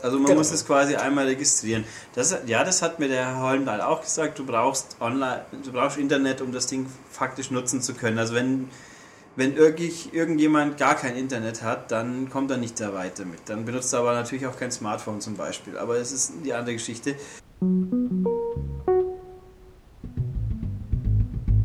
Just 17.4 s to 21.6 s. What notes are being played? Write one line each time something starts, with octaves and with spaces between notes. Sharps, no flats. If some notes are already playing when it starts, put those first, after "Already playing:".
F#3
B3
F#3
A#4
C#2
F#4
B3
B2
A1
A3
G1
G#2
B2
G#1
B3
A#1
G#1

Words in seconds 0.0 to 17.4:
Also man genau. muss es quasi einmal registrieren. Das, ja, das hat mir der Herr Holmdahl auch gesagt. Du brauchst online, du brauchst Internet, um das Ding faktisch nutzen zu können. Also wenn wenn wirklich irgendjemand gar kein Internet hat, dann kommt er nicht da weiter mit. Dann benutzt er aber natürlich auch kein Smartphone zum Beispiel. Aber das ist die andere Geschichte.